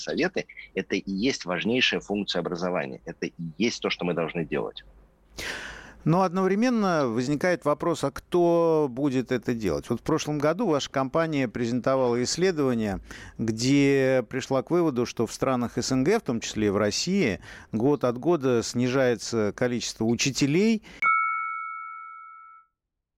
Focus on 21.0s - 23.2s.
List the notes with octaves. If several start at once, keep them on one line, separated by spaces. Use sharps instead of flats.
E6 F6 C#7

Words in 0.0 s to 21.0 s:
советы, это и есть важнейшая функция образования. Это и есть то, что мы должны делать. Но одновременно возникает вопрос, а кто будет это делать? Вот в прошлом году ваша компания презентовала исследование, где пришла к выводу, что в странах СНГ, в том числе и в России, год от года снижается количество учителей,